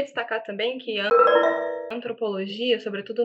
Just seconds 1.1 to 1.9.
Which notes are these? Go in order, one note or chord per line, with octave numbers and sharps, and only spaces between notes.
A#4
B4
D5
E4
E5